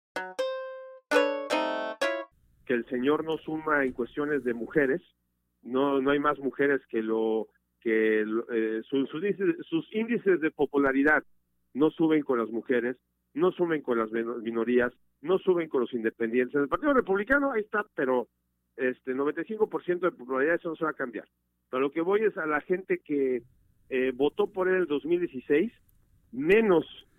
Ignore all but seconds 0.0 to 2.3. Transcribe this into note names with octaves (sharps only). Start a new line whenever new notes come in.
F#3
C5
D4 A4 B4 C#5
G3 A3 C4 D#4
E4 F4 C#5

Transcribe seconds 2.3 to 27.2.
que el Señor no suma en cuestiones de mujeres, no no hay más mujeres que lo que eh, sus, sus índices de popularidad no suben con las mujeres, no suben con las minorías, no suben con los independientes. En el Partido Republicano ahí está, pero este 95% de popularidad eso no se va a cambiar. Pero lo que voy es a la gente que eh, votó por él en el 2016, menos